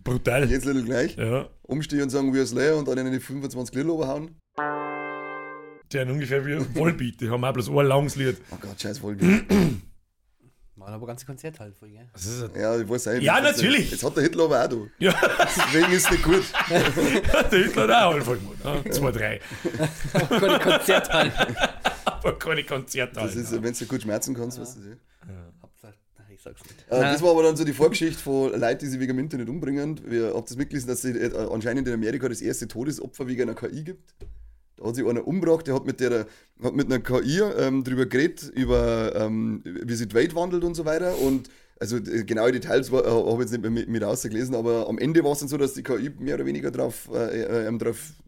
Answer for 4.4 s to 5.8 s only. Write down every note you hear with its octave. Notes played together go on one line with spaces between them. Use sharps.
D3 G4 A#4 C5